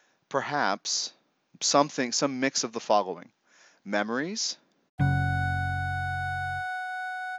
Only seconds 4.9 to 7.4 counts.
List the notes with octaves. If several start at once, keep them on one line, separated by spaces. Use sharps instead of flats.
F#1 C#3 F#5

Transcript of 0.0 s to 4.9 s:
perhaps something, some mix of the following memories,